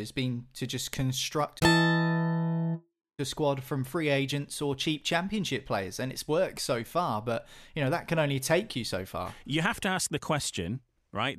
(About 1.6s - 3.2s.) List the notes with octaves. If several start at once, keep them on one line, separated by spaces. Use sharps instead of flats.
E3 D#5 A5